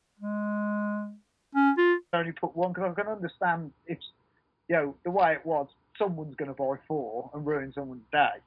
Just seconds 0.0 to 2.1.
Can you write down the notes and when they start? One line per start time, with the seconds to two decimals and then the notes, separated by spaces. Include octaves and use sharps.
0.19 G#3
1.55 C#4
1.78 F4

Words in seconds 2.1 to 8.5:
only put one. Because I can understand if, you know, the way it was, someone's going to buy four and ruin someone's day.